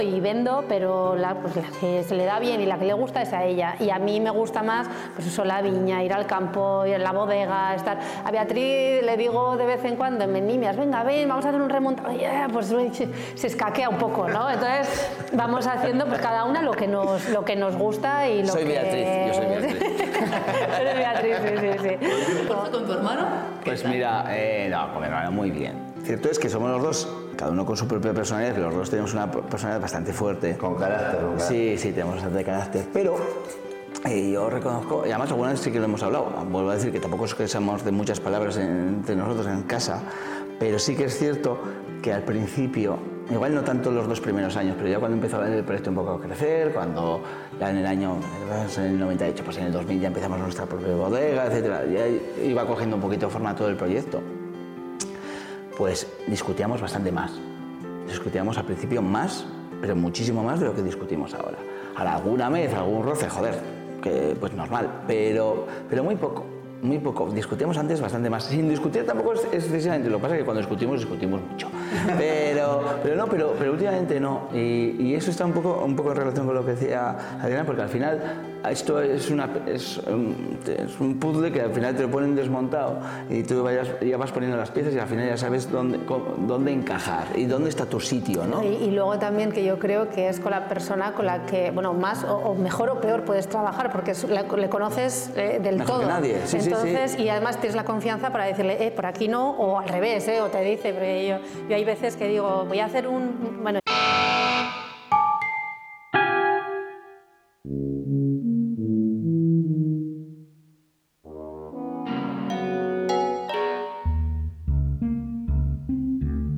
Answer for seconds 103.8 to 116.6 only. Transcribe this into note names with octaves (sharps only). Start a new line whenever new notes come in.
B3 A4
G#5 A5 D6
C7
F4 G4 G#5
C#2
C#3
A#3
A2
E3
D#3
D#2
E3 B3 C#4
C#3 G3 A#3
F2 C#3 F#3 B3 F5
B4 F#5 G#5
B3 G#4 D5 A#5
D#2
C#2
A#3
C#2
C4
D2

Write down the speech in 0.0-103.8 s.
y vendo, pero la, pues la, que se le da bien y la que le gusta es a ella. Y a mí me gusta más, pues eso, la viña, ir al campo, ir a la bodega, estar. A Beatriz le digo de vez en cuando en Mendimias, venga, ven, vamos a hacer un remontado. Yeah, pues se, escaquea un poco, ¿no? Entonces vamos haciendo pues cada una lo que nos, lo que nos gusta y lo soy que... Beatriz, yo soy Beatriz. Eres Beatriz, sí, sí, sí. ¿Con tu hermano? Pues mira, eh, no, con mi hermano muy bien. Cierto es que somos los dos, cada uno con su propia personalidad, pero los dos tenemos una personalidad bastante fuerte. Con carácter, ¿no? Sí, sí, tenemos bastante carácter. Pero eh, yo reconozco, y además alguna vez sí que lo hemos hablado, vuelvo a decir que tampoco es que seamos de muchas palabras entre nosotros en casa, pero sí que es cierto que al principio, igual no tanto los dos primeros años, pero ya cuando empezó el proyecto un poco a crecer, cuando ya en el año, en el 98, pues en el 2000 ya empezamos nuestra propia bodega, etcétera, ya iba cogiendo un poquito forma todo el proyecto pues discutíamos bastante más. Discutíamos al principio más, pero muchísimo más de lo que discutimos ahora. Ahora, alguna vez, algún roce, joder, que pues normal, pero, pero muy poco, muy poco. Discutíamos antes bastante más. Sin discutir tampoco es excesivamente, lo que pasa es que cuando discutimos, discutimos mucho. Pero, pero no, pero, pero últimamente no. Y, y, eso está un poco, un poco en relación con lo que decía Adriana, porque al final esto es, una, es, un, es un puzzle que al final te lo ponen desmontado y tú vayas, ya vas poniendo las piezas y al final ya sabes dónde, dónde encajar y dónde está tu sitio, ¿no? Y, y luego también que yo creo que es con la persona con la que, bueno, más o, o mejor o peor puedes trabajar porque es, la, le conoces eh, del mejor todo. Que nadie. Sí, Entonces, sí, sí. y además tienes la confianza para decirle, eh, por aquí no, o al revés, eh, o te dice, porque yo, yo hay veces que digo, voy a hacer un, bueno,